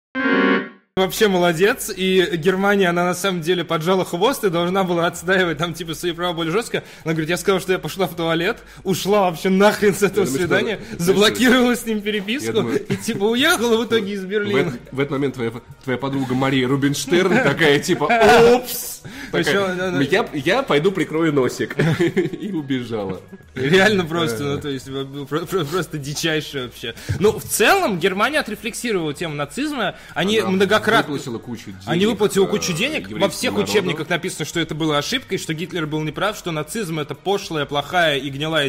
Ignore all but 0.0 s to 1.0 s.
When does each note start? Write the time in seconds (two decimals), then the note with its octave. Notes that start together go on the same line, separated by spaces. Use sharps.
0.15 C4
0.20 C#4
0.24 A#3
0.29 F#4
0.33 G3